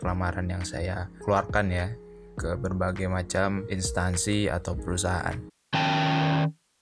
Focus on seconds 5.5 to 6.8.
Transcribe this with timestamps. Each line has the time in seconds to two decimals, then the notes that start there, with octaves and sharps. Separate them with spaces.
5.74 D#3 C#4 G5 A5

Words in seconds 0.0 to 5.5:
lamaran yang saya keluarkan ya ke berbagai macam instansi atau perusahaan.